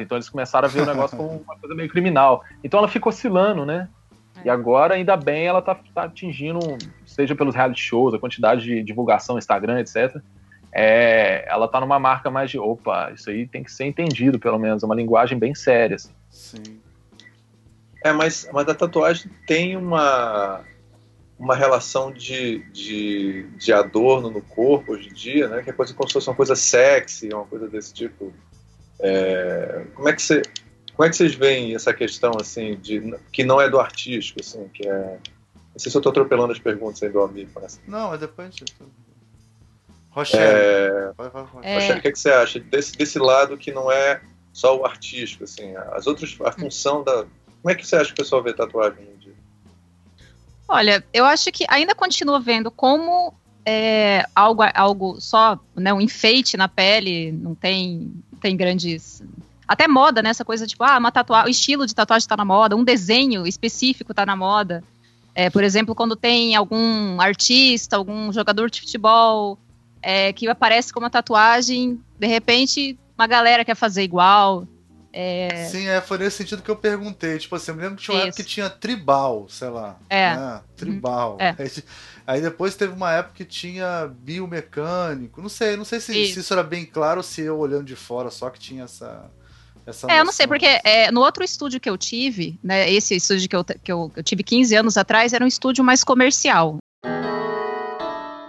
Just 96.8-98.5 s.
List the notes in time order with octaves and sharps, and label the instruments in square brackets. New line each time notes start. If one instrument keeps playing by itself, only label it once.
[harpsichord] E2 B2 [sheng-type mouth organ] G4 G#4 D#5
[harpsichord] A3 G#4 [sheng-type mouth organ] F#4 D#5 B5
[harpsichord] D4 E4 A5 [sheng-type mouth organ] D#5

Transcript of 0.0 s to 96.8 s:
Então eles começaram a ver o negócio como uma coisa meio criminal. Então ela fica oscilando, né? E agora, ainda bem, ela tá, tá, atingindo, seja pelos reality shows, a quantidade de divulgação, Instagram, etc. É, ela tá numa marca mais de, opa, isso aí tem que ser entendido, pelo menos, é uma linguagem bem séria. Assim. Sim. É, mas, mas a tatuagem tem uma, uma relação de, de, de adorno no corpo hoje em dia, né? Que é coisa como se fosse uma coisa sexy, uma coisa desse tipo. É, como é que você como é que vocês veem essa questão assim de que não é do artístico, assim, que é não sei se eu estou atropelando as perguntas aí do amigo. Mas... Não, mas depois. Rochelle. É... é... Rochelle, o que, é que você acha desse, desse lado que não é só o artístico, assim, as outras, a função da. Como é que você acha que o pessoal vê tatuagem? Olha, eu acho que ainda continua vendo como é, algo, algo só, né, um enfeite na pele, não tem, tem grandes. Até moda, né? Essa coisa tipo, ah, uma tatuagem, o estilo de tatuagem está na moda, um desenho específico está na moda. É, por exemplo, quando tem algum artista, algum jogador de futebol é, que aparece com uma tatuagem, de repente uma galera quer fazer igual. É... Sim, é, foi nesse sentido que eu perguntei. Tipo assim, eu me lembro que tinha uma Isso. época que tinha tribal, sei lá. É. Né? Tribal. É. Aí, depois teve uma época que tinha biomecânico. Não sei, não sei se isso. se isso, era bem claro ou se eu olhando de fora só que tinha essa. essa é, eu não sei, porque é, no outro estúdio que eu tive, né, esse estúdio que eu, que eu, eu tive 15 anos atrás, era um estúdio mais comercial,